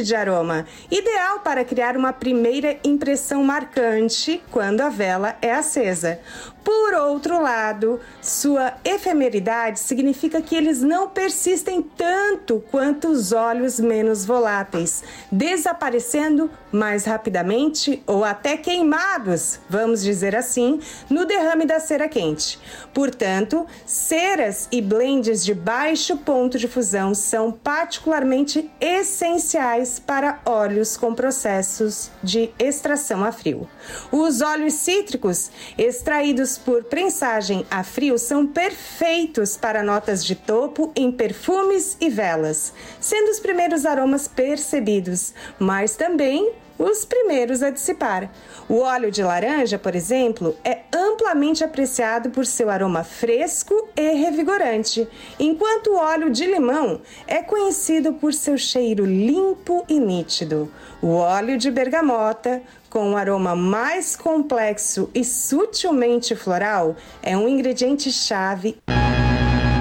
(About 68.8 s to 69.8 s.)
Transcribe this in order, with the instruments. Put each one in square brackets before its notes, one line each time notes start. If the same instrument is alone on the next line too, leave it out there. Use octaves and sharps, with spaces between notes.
[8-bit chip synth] B1 B2 G#5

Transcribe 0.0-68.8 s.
de aroma, ideal para criar uma primeira impressão marcante quando a vela é acesa. Por outro lado, sua efemeridade significa que eles não persistem tanto quanto os óleos menos voláteis, desaparecendo mais rapidamente ou até queimados, vamos dizer assim, no derrame da cera quente. Portanto, ceras e blends de baixo ponto de fusão são particularmente essenciais para óleos com processos de extração a frio. Os óleos cítricos extraídos por prensagem a frio são perfeitos para notas de topo em perfumes e velas, sendo os primeiros aromas percebidos, mas também os primeiros a dissipar. O óleo de laranja, por exemplo, é amplamente apreciado por seu aroma fresco e revigorante, enquanto o óleo de limão é conhecido por seu cheiro limpo e nítido. O óleo de bergamota, com um aroma mais complexo e sutilmente floral, é um ingrediente chave